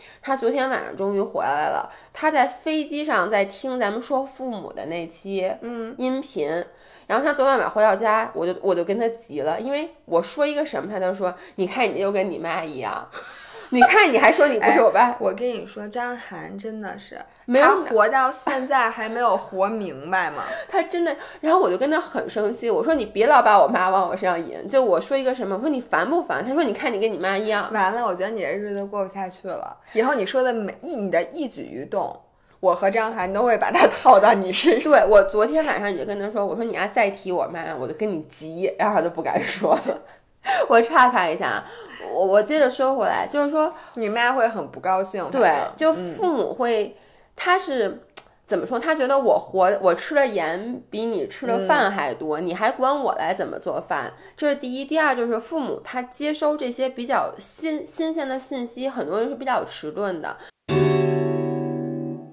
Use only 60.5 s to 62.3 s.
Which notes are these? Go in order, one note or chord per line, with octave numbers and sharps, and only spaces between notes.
D3 B3 E4 F#4 G4 C#5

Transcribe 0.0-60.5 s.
他昨天晚上终于回来了。他在飞机上在听咱们说父母的那期嗯音频，然后他昨天晚上回到家，我就我就跟他急了，因为我说一个什么，他就说：“你看你又跟你妈一样。”你看，你还说你不是我爸？我跟你说，张涵真的是，没有活到现在还没有活明白吗？他真的，然后我就跟他很生气，我说你别老把我妈往我身上引，就我说一个什么，我说你烦不烦？他说你看你跟你妈一样。完了，我觉得你这日子过不下去了。以后你说的每一你的一举一动，我和张涵都会把它套到你身上。对我昨天晚上你就跟他说，我说你要再提我妈，我就跟你急，然后他就不敢说了。我岔开一下，我我接着说回来，就是说你妈会很不高兴，对，就父母会，他是怎么说？他觉得我活，我吃的盐比你吃的饭还多，你还管我来怎么做饭？这是第一。第二就是父母他接收这些比较新新鲜的信息，很多人是比较迟钝的。